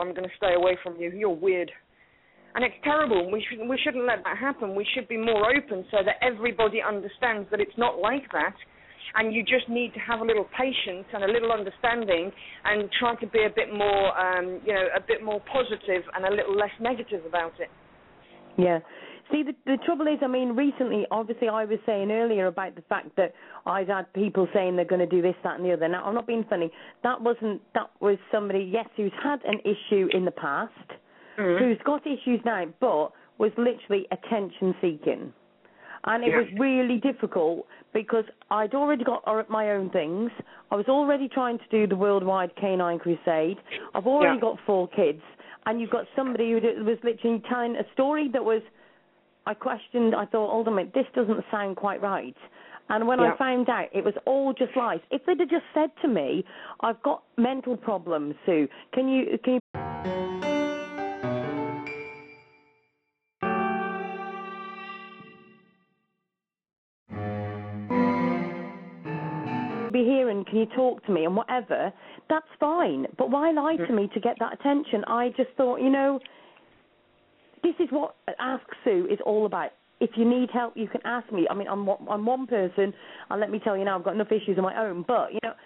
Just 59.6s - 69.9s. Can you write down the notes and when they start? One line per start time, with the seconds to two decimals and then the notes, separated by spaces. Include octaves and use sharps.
59.75 D#2
60.05 F#3
60.42 D4
60.98 G4
61.23 B2
61.43 D3
61.57 A4
61.87 D7
63.43 F#3 A3 G4
67.11 G#2
67.90 F3 G3 B3
69.05 D#3 E3 G3 A4
69.44 B2 A3 B3 F#5 G5 A5
69.69 A3 C4 G4 A#4